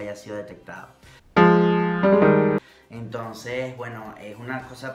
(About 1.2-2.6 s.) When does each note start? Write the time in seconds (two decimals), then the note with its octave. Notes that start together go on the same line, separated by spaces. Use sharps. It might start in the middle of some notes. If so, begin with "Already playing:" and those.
1.36 F3 G#3
2.03 G3
2.12 G#3
2.22 D#3 G3